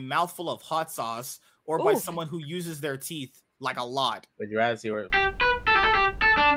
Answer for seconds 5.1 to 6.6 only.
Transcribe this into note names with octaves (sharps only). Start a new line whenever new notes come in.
G4
B4
A4
G4
A4
G4
A4
D4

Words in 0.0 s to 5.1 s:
mouthful of hot sauce or by someone who uses their teeth like a lot? Would you rather see where